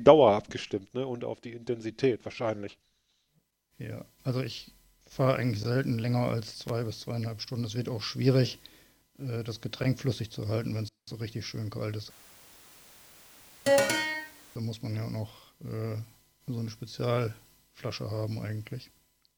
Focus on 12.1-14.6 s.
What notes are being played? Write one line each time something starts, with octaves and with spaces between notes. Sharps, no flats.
C#4
G#3
D#4